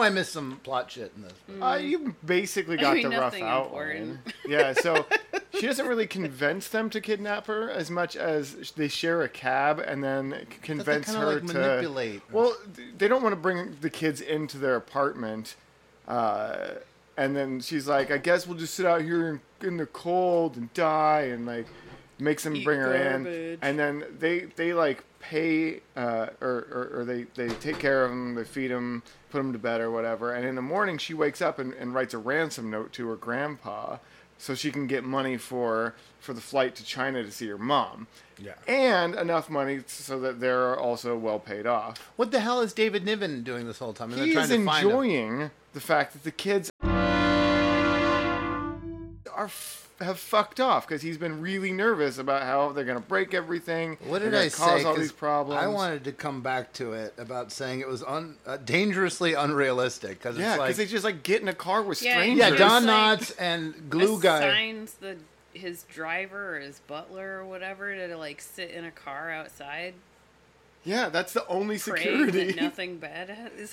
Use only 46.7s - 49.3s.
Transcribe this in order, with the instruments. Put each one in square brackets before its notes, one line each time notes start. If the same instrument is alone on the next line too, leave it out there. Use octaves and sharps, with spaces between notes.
[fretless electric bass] G#1 F#2 [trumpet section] B3 C#4 F4 [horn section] D4 [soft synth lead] E4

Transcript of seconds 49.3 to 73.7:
are f- have fucked off because he's been really nervous about how they're gonna break everything. What did I cause say? all 'Cause these problems. I wanted to come back to it about saying it was un, uh, dangerously unrealistic because yeah, it's because like they just like get in a car with Yeah, strangers. yeah, Don like Knotts and Glue Guy. assigns the his driver or his butler or whatever to like sit in a car outside. Yeah, that's the only security. that nothing bad is